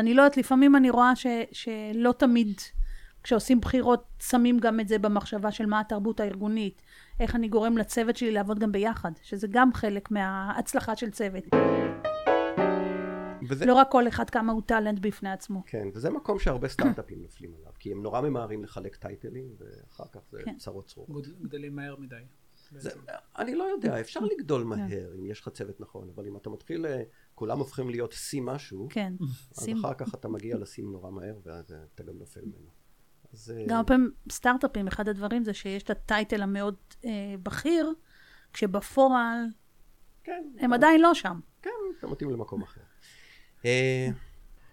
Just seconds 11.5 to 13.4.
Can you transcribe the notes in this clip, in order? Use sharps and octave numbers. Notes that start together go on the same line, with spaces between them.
G#2 E3 A3 C4 C#4 E4
D#5
E4 A4 B4 C#5 F#5
F#3 D4 G4 D#5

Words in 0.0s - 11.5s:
אני לא יודעת, לפעמים אני רואה ש... שלא תמיד כשעושים בחירות שמים גם את זה במחשבה של מה התרבות הארגונית, איך אני גורם לצוות שלי לעבוד גם ביחד, שזה גם חלק מההצלחה של צוות.